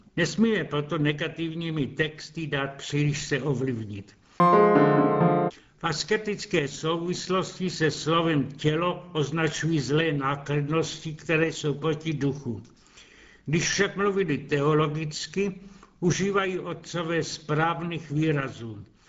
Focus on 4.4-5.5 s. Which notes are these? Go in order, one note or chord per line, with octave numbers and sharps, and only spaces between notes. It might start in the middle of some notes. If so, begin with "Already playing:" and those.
Already playing: F3 C6
G#3
D3
D3
F3